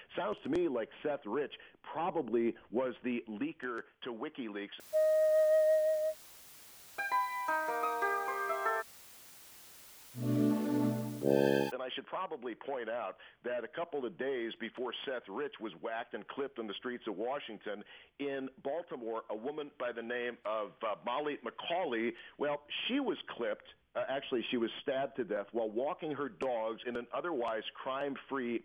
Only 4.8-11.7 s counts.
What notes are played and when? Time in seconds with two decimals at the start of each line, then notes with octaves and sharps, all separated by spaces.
4.93 D#5
6.98 G5
7.12 B5
7.48 D#4
7.68 A#3
7.83 D#6
8.02 G4
8.28 C5
8.49 E5
8.65 A4
10.13 B2 A3 D4
11.23 C#2 G#5 A5 G6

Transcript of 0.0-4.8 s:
Sounds to me like Seth Rich probably was the leaker to WikiLeaks.